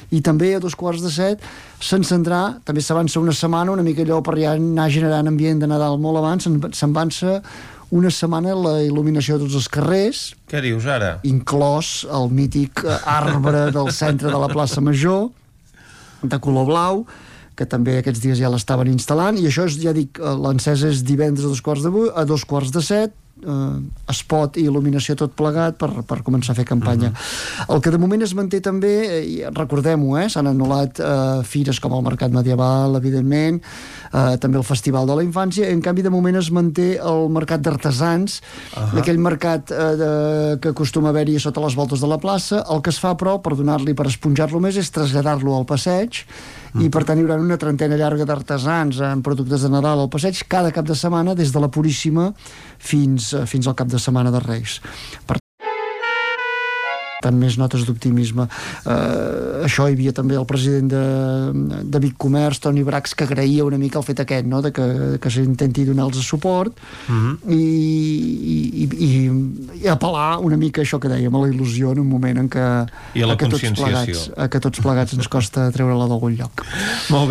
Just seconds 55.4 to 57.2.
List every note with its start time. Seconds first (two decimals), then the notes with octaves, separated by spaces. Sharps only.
55.63 G#4 A4 B4
56.02 A#4 B4 A5 F#6
56.38 A#4 B4
56.85 C#5 F5 G#5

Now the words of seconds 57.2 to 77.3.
tant més notes d'optimisme. Eh, això hi havia també el president de, de Vic Comerç Toni Brax que agraïa una mica el fet aquest no? de que, que s'intenti donar-los suport uh -huh. i, i, i, i apel·lar una mica això que dèiem a la il·lusió en un moment en què, I a la a que tots plegats, a que tots plegats ens costa treure-la d'algun lloc. Molt